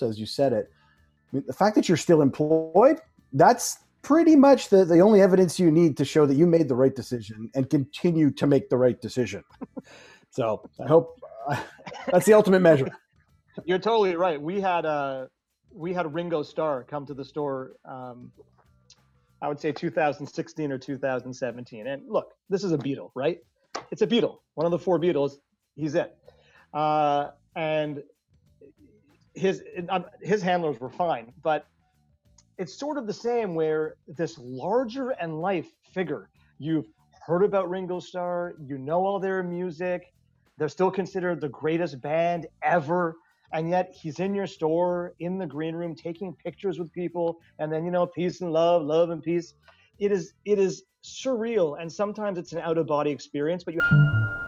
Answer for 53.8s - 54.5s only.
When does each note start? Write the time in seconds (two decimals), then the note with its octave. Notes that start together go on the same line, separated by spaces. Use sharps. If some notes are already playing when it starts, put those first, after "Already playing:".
Already playing: F6
53.91 D3 G3
54.13 A2